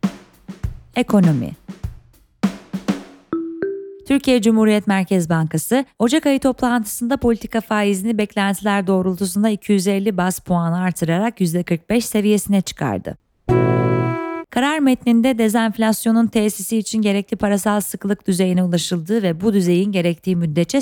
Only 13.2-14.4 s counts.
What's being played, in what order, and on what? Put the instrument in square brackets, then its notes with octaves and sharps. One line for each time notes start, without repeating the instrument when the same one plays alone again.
[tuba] A1 [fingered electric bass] B2 [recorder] E4 [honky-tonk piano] F#4